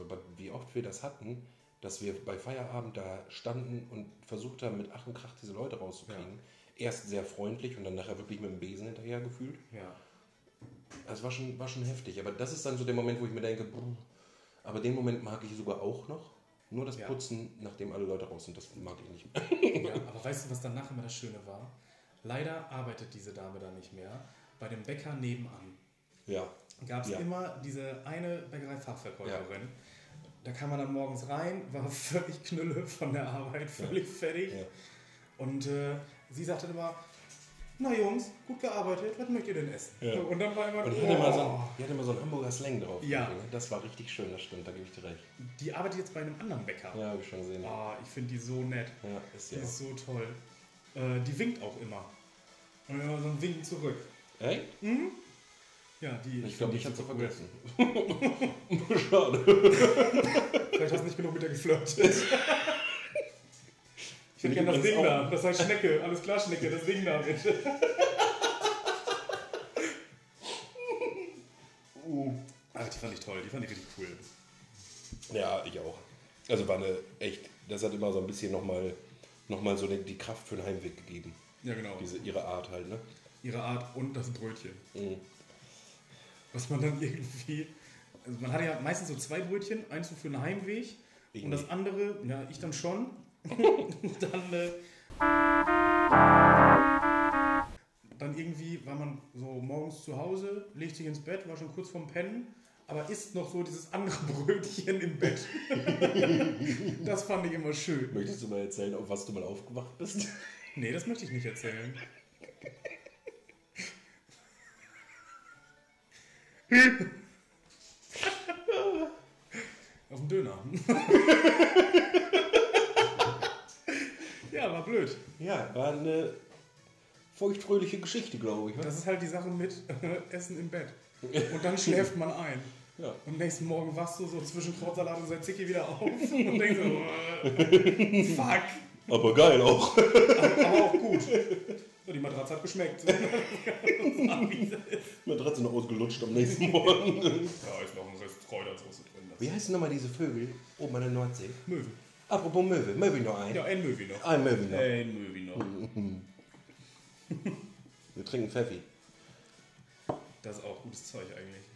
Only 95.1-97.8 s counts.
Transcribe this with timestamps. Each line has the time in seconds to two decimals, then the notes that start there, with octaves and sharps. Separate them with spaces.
95.20 D4 E4
95.66 D#4 F4
96.11 F2 C3 E3 G3 D4 E4
96.56 C#4 D#4
97.02 D4 E4
97.32 C#4 D#4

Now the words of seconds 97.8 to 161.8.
dann irgendwie war man so morgens zu Hause, legt sich ins Bett, war schon kurz vorm Pennen, aber isst noch so dieses andere Brötchen im Bett. das fand ich immer schön. Möchtest du mal erzählen, auf was du mal aufgewacht bist? Nee, das möchte ich nicht erzählen. Auf dem Döner. Ja, war blöd. Ja, war eine feuchtfröhliche Geschichte, glaube ich. Das ist halt die Sache mit äh, Essen im Bett. Und dann schläft man ein. Ja. Und nächsten Morgen wachst du so zwischen Krautsalat und Tzatziki wieder auf und denkst so, äh, fuck. Aber geil auch. Aber auch gut. So, die Matratze hat geschmeckt. Matratze noch ausgelutscht am nächsten Morgen. Ja, ist noch ein Rest Kräutersoße drin. Wie heißen nochmal diese Vögel oben an der Nordsee? Möwe. Apropos Möwe, Möwe noch ein. Ja, ein Möwi noch. Ein Möwe noch. Ein Möwi noch. Wir trinken Pfeffi. Das ist auch gutes Zeug eigentlich.